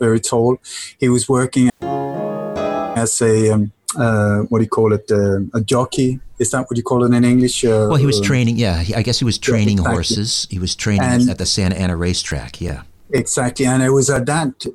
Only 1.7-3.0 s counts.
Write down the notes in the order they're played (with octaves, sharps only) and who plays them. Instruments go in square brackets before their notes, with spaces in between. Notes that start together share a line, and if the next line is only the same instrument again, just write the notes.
[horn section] C#3 [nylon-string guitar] F4 [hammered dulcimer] G#4
[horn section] D#3 [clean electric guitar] F3 G#3 [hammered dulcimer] C#5 D#5
[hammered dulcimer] E3 G5 D6 [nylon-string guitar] D4 G#4 B4 [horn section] D#5 E5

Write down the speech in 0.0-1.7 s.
very tall. He was working